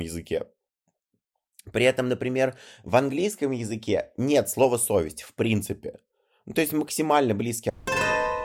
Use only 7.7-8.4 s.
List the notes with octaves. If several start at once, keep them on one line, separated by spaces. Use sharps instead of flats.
B4 C5 D#5 A5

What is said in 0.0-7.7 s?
языке. При этом, например, в английском языке нет слова совесть в принципе. Ну, то есть максимально близкий